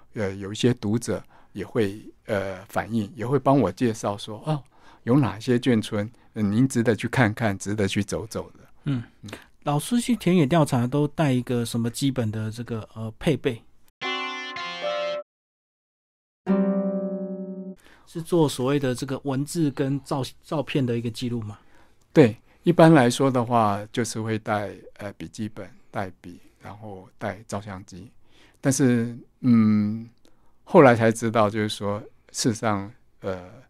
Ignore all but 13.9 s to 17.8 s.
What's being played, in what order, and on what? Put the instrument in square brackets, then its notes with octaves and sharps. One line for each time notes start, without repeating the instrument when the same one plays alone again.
[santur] C4 F#4 [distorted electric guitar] D4
[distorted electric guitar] F4 C5
[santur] D5 F5 E6
[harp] F#3 G3 C4 D5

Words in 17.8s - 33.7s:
是做所谓的这个文字跟照照片的一个记录吗？对，一般来说的话，就是会带呃笔记本、带笔，然后带照相机。但是，嗯，后来才知道，就是说，事实上，呃，